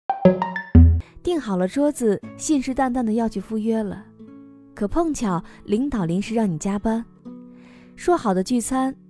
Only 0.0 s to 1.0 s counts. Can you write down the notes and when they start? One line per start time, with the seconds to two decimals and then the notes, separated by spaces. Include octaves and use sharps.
0.10 G5
0.25 F#3
0.42 A#5
0.56 A6
0.75 E2